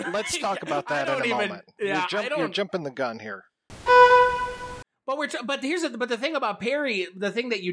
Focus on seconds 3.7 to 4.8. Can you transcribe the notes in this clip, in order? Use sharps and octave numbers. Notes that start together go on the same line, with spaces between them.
B4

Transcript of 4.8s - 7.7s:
But we're t- but here's the, but the thing about Perri, the thing that you